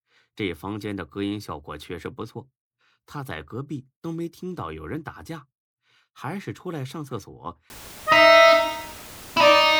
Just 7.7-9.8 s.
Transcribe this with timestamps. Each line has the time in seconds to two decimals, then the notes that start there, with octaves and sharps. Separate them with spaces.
8.08 D#5
8.12 D#4 E5
9.37 E4
9.41 D#4 D5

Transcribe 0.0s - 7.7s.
这房间的隔音效果确实不错，他在隔壁都没听到有人打架，还是出来上厕所。